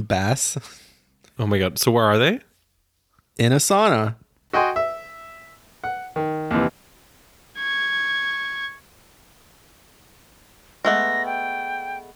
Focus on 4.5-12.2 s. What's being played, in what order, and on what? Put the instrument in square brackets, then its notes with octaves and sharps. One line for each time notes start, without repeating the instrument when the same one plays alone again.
[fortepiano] F#4 D#5 G5 G#5 C6
E5
F#5
D#3
D#2 C3 E3
[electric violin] C#6 G#6
[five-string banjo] G#3 A3 B3 [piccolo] A#6
[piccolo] G5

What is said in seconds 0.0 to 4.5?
Bass Oh, my God. So, where are they? in a sauna.